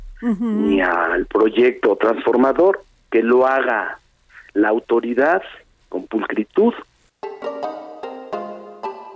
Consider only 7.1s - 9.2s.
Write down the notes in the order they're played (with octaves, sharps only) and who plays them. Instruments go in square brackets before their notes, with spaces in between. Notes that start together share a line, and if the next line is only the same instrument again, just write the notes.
[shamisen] G4 A4
C#4 A#4 D5
D#4 F#5 B5
C4 A#4
G#3 F4 C5
G4 A5 B5